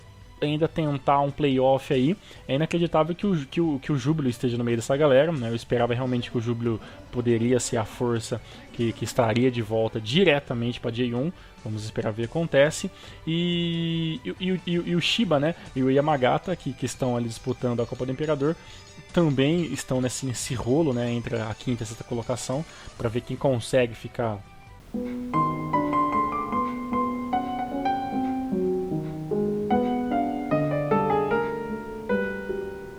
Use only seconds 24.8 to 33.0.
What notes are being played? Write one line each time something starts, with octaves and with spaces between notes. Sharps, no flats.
B3
D#3 C6
D4 B5
C6
A3 C6
D6
B3 C6
B3 C6
C#4 F#5
F#5
C#4
G5
C4
F#3
D#3
G#3
B3 F#5
D4 F5
D3 D#5
D5
G3 A4
G#4
A3 A#4
A3
G3 B4
G4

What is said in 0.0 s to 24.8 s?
ainda tentar um playoff aí, é inacreditável que o, que, o, que o Júbilo esteja no meio dessa galera. Né? Eu esperava realmente que o Júbilo poderia ser a força que, que estaria de volta diretamente para J1. Vamos esperar ver o que acontece. E, e, e, e, o Shiba né? e o Yamagata, que, que estão ali disputando a Copa do Imperador, também estão nesse, nesse rolo né, entre a quinta e a sexta colocação para ver quem consegue ficar